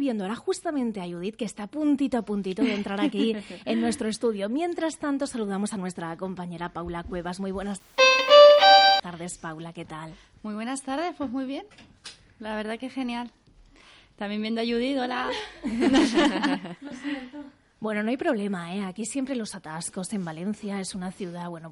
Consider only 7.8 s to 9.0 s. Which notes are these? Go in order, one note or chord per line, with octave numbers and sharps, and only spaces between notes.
C5
D5
G5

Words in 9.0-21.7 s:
tardes, Paula, ¿qué tal? Muy buenas tardes, pues muy bien. La verdad que genial. También viendo a Judith, hola. Lo siento. Bueno, no hay problema, ¿eh? Aquí siempre los atascos. En Valencia es una ciudad, bueno,